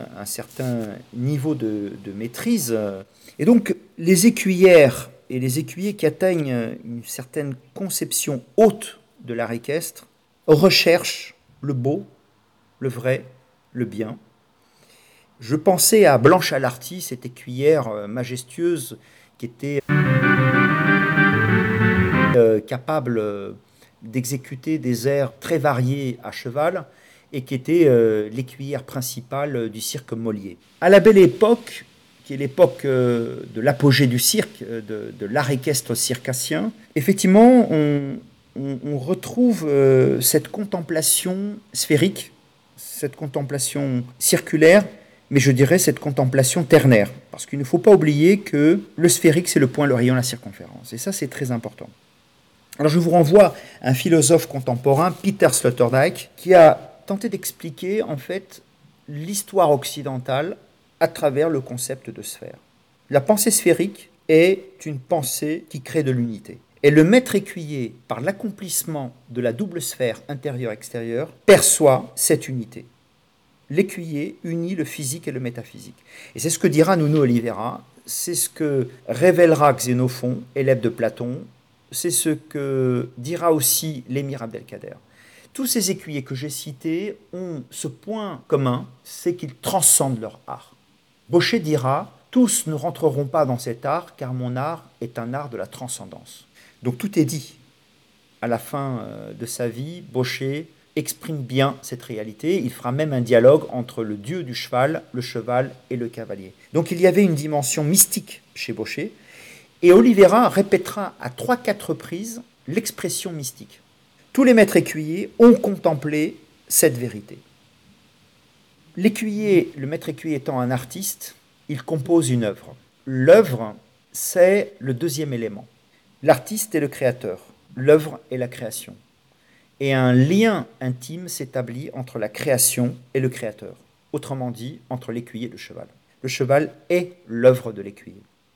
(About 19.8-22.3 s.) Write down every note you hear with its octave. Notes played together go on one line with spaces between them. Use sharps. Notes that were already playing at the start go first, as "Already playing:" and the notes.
D3 F#3
C3
G3 D4 F#4
C3
G3 D4 F#4
D#3
G3 D4 G4
D#3
G3 D4 G4
A2
F#3 A3
A2
F#3 A3
F#2
D#3 G3 C4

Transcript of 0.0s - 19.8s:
un certain niveau de, maîtrise. Et donc les écuyères et les écuyers qui atteignent une certaine conception haute de l'art équestre recherchent le beau, le vrai, le bien. Je pensais à Blanche Alarty, cette écuyère majestueuse qui était